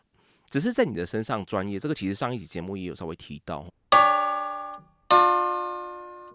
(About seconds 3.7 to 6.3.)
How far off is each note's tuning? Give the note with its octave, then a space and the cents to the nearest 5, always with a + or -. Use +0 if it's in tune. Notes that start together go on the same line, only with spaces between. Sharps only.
D4 +0 G4 +30 C#5 +20
D4 +35 F4 +30